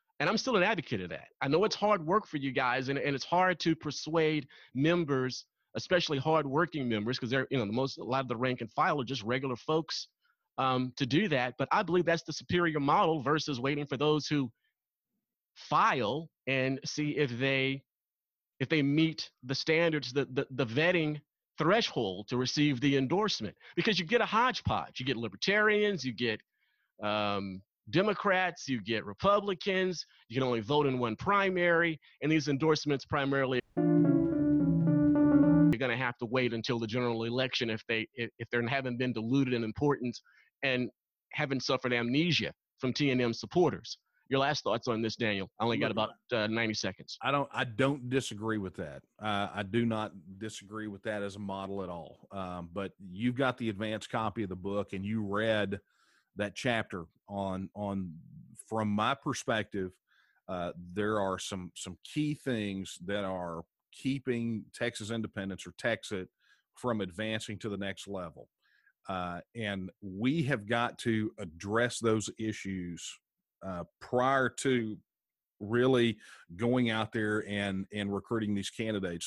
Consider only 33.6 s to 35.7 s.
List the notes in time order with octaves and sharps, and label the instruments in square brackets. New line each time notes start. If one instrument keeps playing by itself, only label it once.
[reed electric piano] E3 D4 F4
C#3
C#4 E4
D2
D4
D2
E3 C#4
C#3
D4
D2
D4
D2
C#4
E3 D4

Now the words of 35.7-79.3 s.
are going to have to wait until the general election if they if, they haven't been diluted in importance and haven't suffered amnesia from TNM supporters. Your last thoughts on this, Daniel? I only got about uh, ninety seconds. I don't. I don't disagree with that. Uh, I do not disagree with that as a model at all. Um, but you've got the advanced copy of the book, and you read that chapter on on from my perspective. Uh, there are some some key things that are keeping Texas independence or Texas from advancing to the next level. Uh, and we have got to address those issues uh, prior to really going out there and and recruiting these candidates.